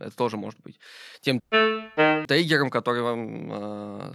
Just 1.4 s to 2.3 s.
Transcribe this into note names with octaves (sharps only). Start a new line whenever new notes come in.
A3
D#3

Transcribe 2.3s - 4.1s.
триггером, который вам э,